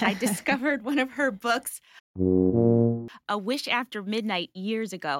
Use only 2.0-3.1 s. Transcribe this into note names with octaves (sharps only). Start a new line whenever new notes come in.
F#2
A#2